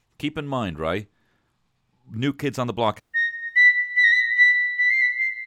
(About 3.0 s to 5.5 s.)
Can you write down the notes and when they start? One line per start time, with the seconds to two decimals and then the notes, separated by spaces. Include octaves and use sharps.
3.14 A#6
3.56 B6
3.96 B6
4.04 A#6
4.12 B6
4.37 B6
4.78 B6
4.90 C7
5.02 B6
5.19 C7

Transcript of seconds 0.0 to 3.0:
Keep in mind, right? New Kids on the Block